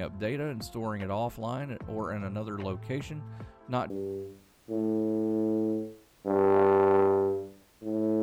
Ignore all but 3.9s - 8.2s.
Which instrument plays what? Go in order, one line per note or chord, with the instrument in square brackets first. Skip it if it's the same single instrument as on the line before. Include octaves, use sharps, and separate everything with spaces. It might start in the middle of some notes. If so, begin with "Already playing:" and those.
Already playing: [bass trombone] G2
A2
G2
A2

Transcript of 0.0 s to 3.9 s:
up data and storing it offline or in another location, not